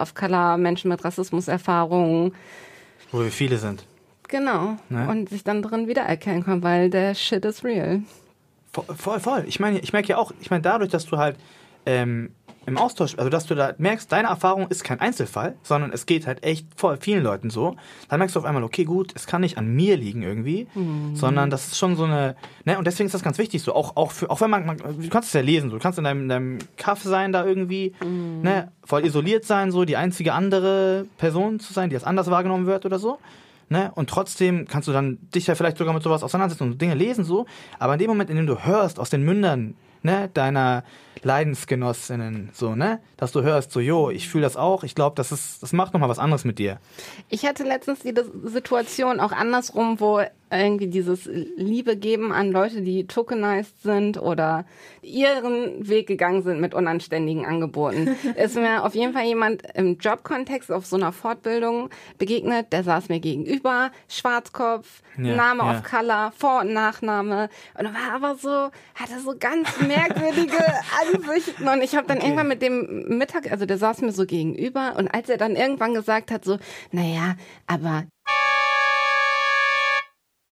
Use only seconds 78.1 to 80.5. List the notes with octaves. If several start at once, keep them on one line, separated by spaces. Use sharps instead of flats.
C#5 D5 G#5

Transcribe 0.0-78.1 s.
of Color, Menschen mit Rassismuserfahrungen, Wo wir viele sind. genau, Ne? und sich dann drin wiedererkennen können, weil der Shit is real. Voll, voll, voll. Ich meine, ich merke ja auch, ich meine, dadurch, dass du halt ähm, im Austausch, also dass du da merkst, deine Erfahrung ist kein Einzelfall, sondern es geht halt echt voll vielen Leuten so, dann merkst du auf einmal, okay, gut, es kann nicht an mir liegen irgendwie, sondern das ist schon so eine, ne, und deswegen ist das ganz wichtig so, auch, auch für, auch wenn man, man du kannst es ja lesen, so, du kannst in deinem, in deinem Kaff sein da irgendwie, ne, voll isoliert sein, so, die einzige andere Person zu sein, die das anders wahrgenommen wird oder so. Ne? Und trotzdem kannst du dann dich ja vielleicht sogar mit sowas auseinandersetzen und Dinge lesen so. Aber in dem Moment, in dem du hörst aus den Mündern ne, deiner Leidensgenossinnen, so, ne, dass du hörst, so, jo, ich fühle das auch, ich glaube, das ist, das macht nochmal was anderes mit dir. Ich hatte letztens die Situation auch andersrum, wo irgendwie dieses Liebe geben an Leute, die tokenized sind oder ihren Weg gegangen sind mit unanständigen Angeboten. ist mir auf jeden Fall jemand im Jobkontext auf so einer Fortbildung begegnet, der saß mir gegenüber, Schwarzkopf, Ja, Name ja. auf Color, Vor- und Nachname und er war aber so, hatte so ganz merkwürdige Ansichten und ich habe dann irgendwann mit dem Mittag, also der saß mir so gegenüber und als er dann irgendwann gesagt hat so, naja, aber